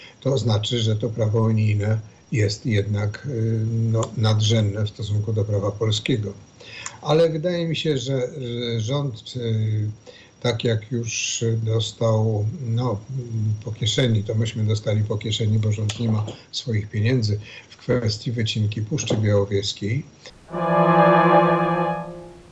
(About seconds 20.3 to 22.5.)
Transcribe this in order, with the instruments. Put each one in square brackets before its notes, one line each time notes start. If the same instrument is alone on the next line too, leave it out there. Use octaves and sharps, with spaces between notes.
[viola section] E3 F3 D5 G#5